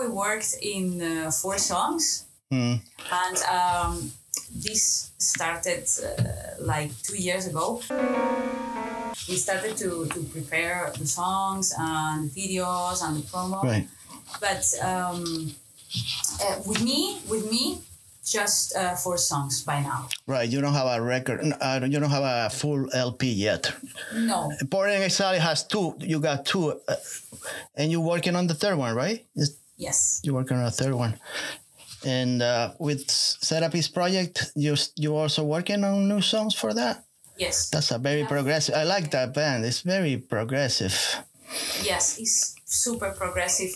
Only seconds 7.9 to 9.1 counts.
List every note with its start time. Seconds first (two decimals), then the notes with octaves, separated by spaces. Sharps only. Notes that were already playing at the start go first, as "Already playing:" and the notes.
Already playing: C4 D4
7.98 B3 C#4
8.13 A#3 C4
8.76 A3
8.86 A#3
8.96 A#3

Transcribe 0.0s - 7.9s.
We worked in uh, four songs, Hmm. and um, this started uh, like two years ago.